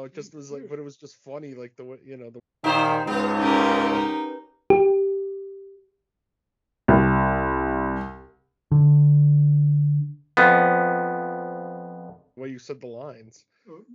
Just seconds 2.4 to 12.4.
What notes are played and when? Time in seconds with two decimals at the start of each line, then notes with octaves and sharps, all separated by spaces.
2.64 A#2 D#3 D#4 G4 C5
3.07 C#2 G#2 B3
3.38 C#4 D#4 G4 A#4
4.70 G4
6.88 C2
8.72 D3
10.37 F2 F3 B3